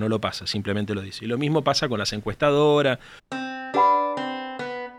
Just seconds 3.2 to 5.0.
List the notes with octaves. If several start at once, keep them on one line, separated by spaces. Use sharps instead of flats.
C4
D4 G4 B4 F#5 B5
C4
B3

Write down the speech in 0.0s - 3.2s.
no lo pasa, simplemente lo dice. Y lo mismo pasa con las encuestadoras,